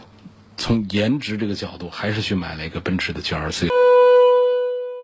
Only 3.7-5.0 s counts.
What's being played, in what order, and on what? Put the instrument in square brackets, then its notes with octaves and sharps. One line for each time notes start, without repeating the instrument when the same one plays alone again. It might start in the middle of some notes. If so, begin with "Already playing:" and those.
Already playing: [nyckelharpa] B4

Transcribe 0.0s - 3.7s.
从颜值这个角度，还是去买了一个奔驰的 G R C。